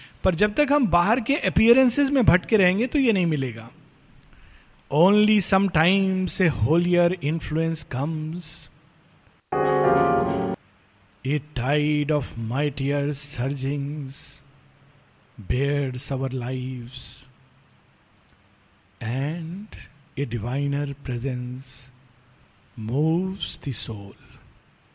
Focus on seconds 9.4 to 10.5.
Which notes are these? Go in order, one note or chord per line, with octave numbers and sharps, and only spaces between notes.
D3 G3 C4 F#4 G#4
E2 C#3 F3 A#3 F4 G4
A2 F#3 A#3 C#4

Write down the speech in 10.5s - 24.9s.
a tide of mightier surgings bears our lives and a diviner presence moves the soul